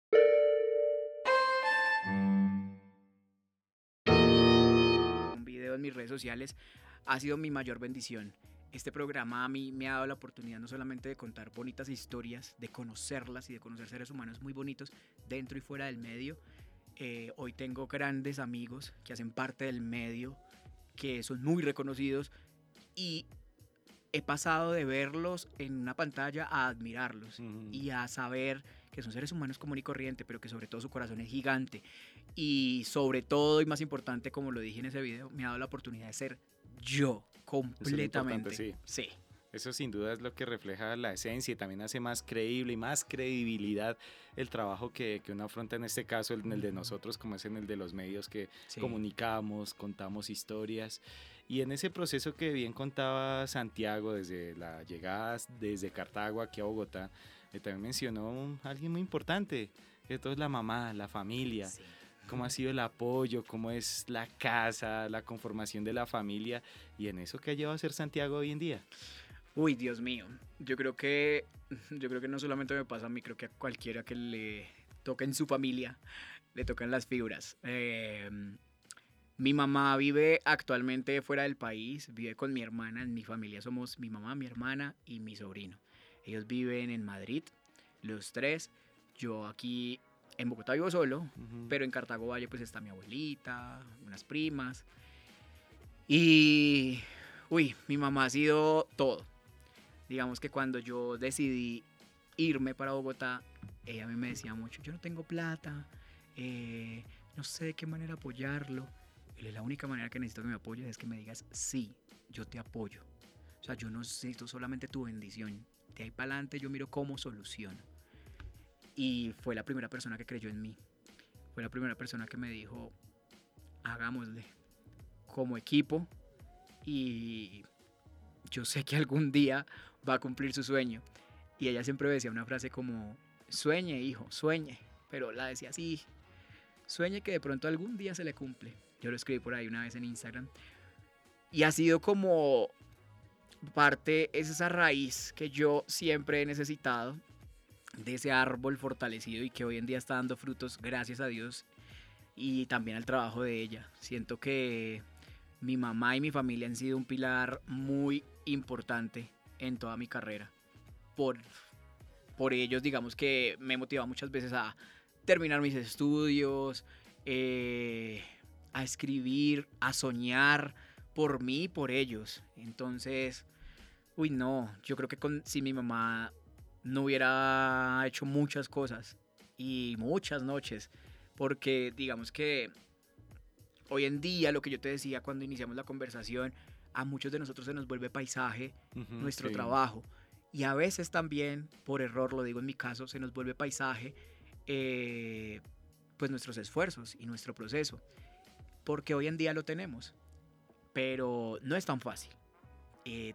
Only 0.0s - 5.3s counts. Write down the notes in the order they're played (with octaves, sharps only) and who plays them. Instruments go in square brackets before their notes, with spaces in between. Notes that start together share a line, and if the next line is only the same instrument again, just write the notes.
[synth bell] A4 A#4 D5
[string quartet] C5
A5
G2
[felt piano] E2 A4 [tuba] A#2 [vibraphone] F4 G4 [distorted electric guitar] D#5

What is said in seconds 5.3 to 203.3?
un video en mis redes sociales, ha sido mi mayor bendición. Este programa a mí me ha dado la oportunidad no solamente de contar bonitas historias, de conocerlas y de conocer seres humanos muy bonitos dentro y fuera del medio. Eh, hoy tengo grandes amigos que hacen parte del medio, que son muy reconocidos y he pasado de verlos en una pantalla a admirarlos y a saber que son seres humanos común y corriente, pero que sobre todo su corazón es gigante. Y sobre todo, y más importante, como lo dije en ese video, me ha dado la oportunidad de ser yo completamente. importante, sí. Eso sin duda es lo que refleja la esencia y también hace más creíble y más credibilidad el trabajo que, que uno afronta en este caso, en el de nosotros, como es en el de los medios que Sí. comunicamos, contamos historias. Y en ese proceso que bien contaba Santiago desde la llegada desde Cartago aquí a Bogotá, eh, también mencionó un- alguien muy importante, que todo es la mamá, la familia Sí. cómo ha sido el apoyo, cómo es la casa, la conformación de la familia y en eso que ha llevado a ser Santiago hoy en día. Uy, Dios mío. Yo creo que yo creo que no solamente me pasa a mí, creo que a cualquiera que le toque en su familia le tocan las figuras. Eh, mi mamá vive actualmente fuera del país, vive con mi hermana. En mi familia somos mi mamá, mi hermana y mi sobrino. Ellos viven en Madrid, los tres. Yo aquí en Bogotá vivo solo, pero en Cartago Valle pues está mi abuelita, unas primas. Y, uy, mi mamá ha sido todo. Digamos que cuando yo decidí irme para Bogotá, ella a mí me decía mucho, yo no tengo plata, eh, no sé de qué manera apoyarlo. Y la única manera que necesito que me apoyes es que me digas, sí, yo te apoyo. O sea, yo no necesito solamente tu bendición. De ahí para adelante yo miro cómo soluciono. Y fue la primera persona que creyó en mí. Fue la primera persona que me dijo, hagámosle como equipo y yo sé que algún día va a cumplir su sueño. Y ella siempre decía una frase como, sueñe hijo, sueñe. Pero la decía así, sueñe que de pronto algún día se le cumple. Yo lo escribí por ahí una vez en Instagram. Y ha sido como parte, es esa raíz que yo siempre he necesitado de ese árbol fortalecido y que hoy en día está dando frutos, gracias a Dios, y también al trabajo de ella. Siento que mi mamá y mi familia han sido un pilar muy importante en toda mi carrera. Por, por ellos, digamos que me he motivado muchas veces a terminar mis estudios, eh, a escribir, a soñar por mí y por ellos. Entonces, Uy, no, yo creo que con, si mi mamá no hubiera hecho muchas cosas y muchas noches, porque digamos que hoy en día, lo que yo te decía cuando iniciamos la conversación, a muchos de nosotros se nos vuelve paisaje nuestro sí. trabajo. Y a veces también, por error, lo digo en mi caso, se nos vuelve paisaje, eh, pues nuestros esfuerzos y nuestro proceso. Porque hoy en día lo tenemos, pero no es tan fácil. Eh,